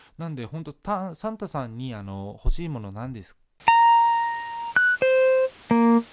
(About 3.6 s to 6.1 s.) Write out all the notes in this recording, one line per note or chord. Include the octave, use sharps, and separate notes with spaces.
A#5
F#6
C5
A#3